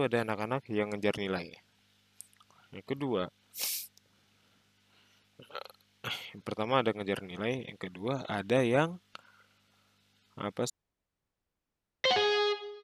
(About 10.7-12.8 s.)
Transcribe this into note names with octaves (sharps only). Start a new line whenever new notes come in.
C5
F#5
G#4